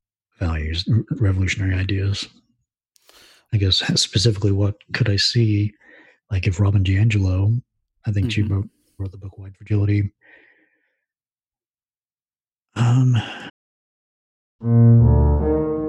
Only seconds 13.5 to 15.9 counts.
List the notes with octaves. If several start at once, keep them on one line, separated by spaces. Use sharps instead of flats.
A#2
D2
D#3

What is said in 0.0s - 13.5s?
values, revolutionary ideas. I guess specifically, what could I see? Like if Robin DiAngelo, I think mm-hmm. she wrote, wrote the book White Fragility. Um,